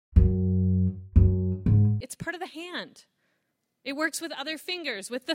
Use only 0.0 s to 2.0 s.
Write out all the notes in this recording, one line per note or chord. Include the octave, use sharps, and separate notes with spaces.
F#2
F#2
G#2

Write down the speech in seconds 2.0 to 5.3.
It's part of the hand. It works with other fingers, with the